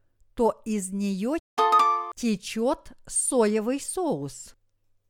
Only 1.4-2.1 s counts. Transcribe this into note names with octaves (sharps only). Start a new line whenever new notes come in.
F4 A4 D#6
D#6
D6